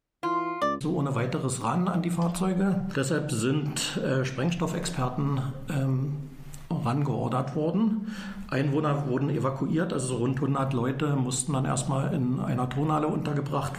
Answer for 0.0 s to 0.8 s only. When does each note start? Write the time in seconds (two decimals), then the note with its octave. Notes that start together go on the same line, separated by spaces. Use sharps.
0.23 E3 F4
0.62 C#2 D5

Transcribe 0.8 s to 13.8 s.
so ohne weiteres ran an die Fahrzeuge. Deshalb sind äh, Sprengstoffexperten ähm, rangeordert worden. Einwohner wurden evakuiert, also so rund 100 Leute mussten dann erstmal in einer Turnhalle untergebracht